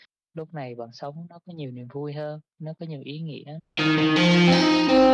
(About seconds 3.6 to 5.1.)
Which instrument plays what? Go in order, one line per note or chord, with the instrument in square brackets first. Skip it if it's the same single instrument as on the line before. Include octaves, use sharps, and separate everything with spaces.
[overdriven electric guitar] D#3
D#3
F3
C4
D#4
C4